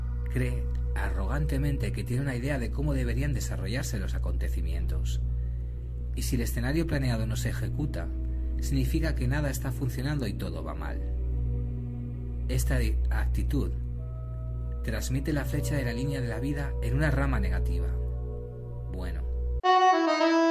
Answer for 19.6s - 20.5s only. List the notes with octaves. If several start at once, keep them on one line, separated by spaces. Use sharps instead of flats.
F#4
F#4
E4
D#4
E4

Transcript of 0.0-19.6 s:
cree arrogantemente que tiene una idea de cómo deberían desarrollarse los acontecimientos. Y si el escenario planeado no se ejecuta, significa que nada está funcionando y todo va mal. Esta actitud transmite la flecha de la línea de la vida en una rama negativa. Bueno,